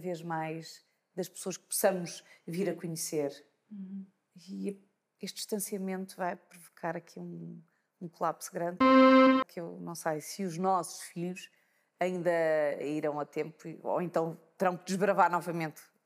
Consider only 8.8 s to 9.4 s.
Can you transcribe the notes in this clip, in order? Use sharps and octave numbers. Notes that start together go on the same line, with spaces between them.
C4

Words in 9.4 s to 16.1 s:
que eu não sei se os nossos filhos ainda irão a tempo ou então terão que desbravar novamente o